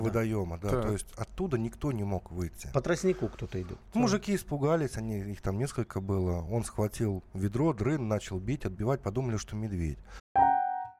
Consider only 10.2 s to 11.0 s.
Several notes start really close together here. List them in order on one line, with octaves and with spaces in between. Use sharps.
G5 A#5 F#5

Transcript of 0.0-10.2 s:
водоема, да, Так. то есть оттуда никто не мог выйти. По тростнику кто-то идет. Мужики испугались, они, их там несколько было. Он схватил ведро, дрын, начал бить, отбивать, подумали, что медведь.